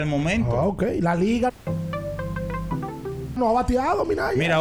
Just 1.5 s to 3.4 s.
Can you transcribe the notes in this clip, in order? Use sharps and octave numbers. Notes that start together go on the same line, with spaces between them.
G1 G2 E3 C5
D5
C5
C5
B4
C5
D2 C3 E3 B4
G4
A4
G4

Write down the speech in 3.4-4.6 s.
no ha bateado, mira. Mira,